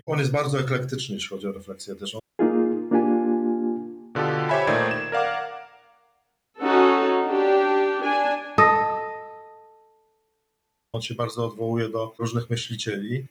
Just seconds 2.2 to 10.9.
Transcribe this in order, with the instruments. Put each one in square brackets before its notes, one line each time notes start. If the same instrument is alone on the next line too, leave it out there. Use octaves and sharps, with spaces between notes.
[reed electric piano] A#3 D#4 F4 G#4
A#3 D4 F4 G4 G#5
[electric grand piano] B2 D3 F4 G4 A4
G4 C5 C#5 E5 G#5 B5
A#2 D#3 A3 C5 D5 G#6
E7
A#4 D5 F5 F#5 D6
[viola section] C#4 D#4 F#4 A4
D4 G4
D4 G#5
[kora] A4 D#5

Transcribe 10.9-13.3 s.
On się bardzo odwołuje do różnych myślicieli.